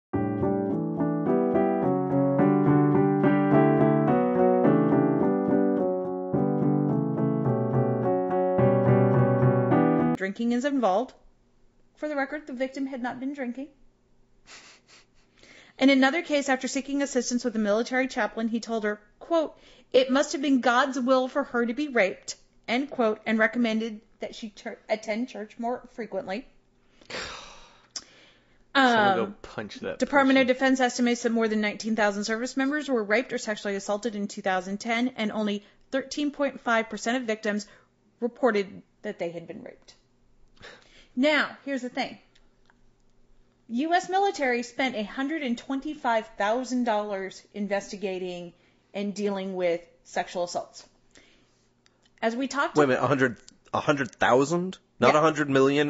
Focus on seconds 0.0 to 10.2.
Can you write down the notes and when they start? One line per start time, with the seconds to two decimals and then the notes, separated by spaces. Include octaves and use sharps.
0.13 A2 G3 D4 G4
0.41 A2 G3 D4 G4
0.69 E3 A3 D4
0.97 E3 A3 D4
1.26 G3 B3 E4 G4
1.53 G3 B3 E4 G4
1.82 C#3 F#3 C#4 F#4
2.10 C#3 F#3 C#4 F#4
2.38 D3 G3 D4 F#4
2.66 D3 G3 D4 F#4
2.94 D3 G3 D4 G4
3.23 D3 G3 D4 G4
3.51 D3 A3 E4 G4
3.79 D3 A3 E4 G4
4.07 F#3 B3 F#4
4.35 F#3 B3 F#4
4.64 C#3 E3 A3 D4 G4
4.91 C#3 E3 A3 D4 G4
5.20 G3 B3 D4 G4
5.48 G3 B3 D4 G4
5.77 F#3 C#4 F#4
6.04 F#3 C#4 F#4
6.33 D3 G3 B3
6.61 D3 G3 B3
6.89 C#3 E3 A3
7.17 C#3 E3 A3
7.45 B2 A3 C#4 G4
7.73 B2 A3 C#4 G4
8.01 F#3 C#4 F#4
8.29 F#3 C#4 F#4
8.58 B2 G3 C#4
8.86 B2 G3 C#4
9.14 B2 G3 C#4
9.42 B2 G3 C#4
9.70 E3 B3 D4 G4
9.99 E3 B3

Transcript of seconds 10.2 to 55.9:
drinking is involved. For the record, the victim had not been drinking. In another case, after seeking assistance with a military chaplain, he told her, quote, it must have been God's will for her to be raped, end quote, and recommended that she tur attend church more frequently. Um, punch that. Department of. Defense estimates that more than 19,000 service members were raped or sexually assaulted in 2010, and only 13.5% of victims reported that they had been raped. Now, here's the thing. U.S. military spent $125,000 investigating and dealing with sexual assaults. As we talked Wait a minute, 100 100,000? Not Yeah. a 100 million,